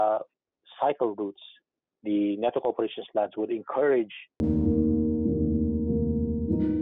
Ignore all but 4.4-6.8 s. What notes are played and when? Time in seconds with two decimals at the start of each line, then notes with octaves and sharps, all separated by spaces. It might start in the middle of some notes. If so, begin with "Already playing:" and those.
Already playing: F1 D#2 D#3 A#3
4.64 F1 D#2 D#3 A#3
5.25 F1 D#2 D#3 A#3
5.87 F1 D#2 D#3 A#3
6.47 G#2 F3 B3 D#4